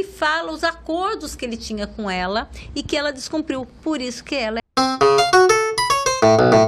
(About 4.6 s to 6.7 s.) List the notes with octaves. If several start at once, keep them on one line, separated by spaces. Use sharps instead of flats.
C4
C#3
F5
F#4
A4
B5
C#5
C5
A2
B1
A2